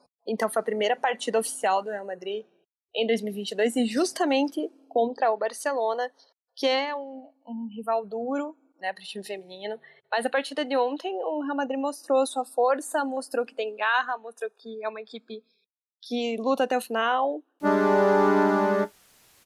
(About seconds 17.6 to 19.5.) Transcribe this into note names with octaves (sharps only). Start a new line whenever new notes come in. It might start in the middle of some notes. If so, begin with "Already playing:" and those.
G3 G#3 D4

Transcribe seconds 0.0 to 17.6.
Então foi a primeira partida oficial do Real Madrid em 2022 e justamente contra o Barcelona, que é um, um rival duro né, para o time feminino. Mas a partida de ontem, o Real Madrid mostrou sua força, mostrou que tem garra, mostrou que é uma equipe que luta até o final